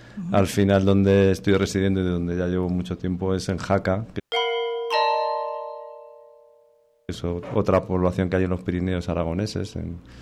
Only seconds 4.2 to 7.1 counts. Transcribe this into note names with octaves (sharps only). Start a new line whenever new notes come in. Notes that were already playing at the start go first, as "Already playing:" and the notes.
A#4 F5 F#5 B5
D5 D#5 A5 A#5 C6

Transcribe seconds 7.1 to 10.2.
es otra población que hay en los Pirineos aragoneses, en,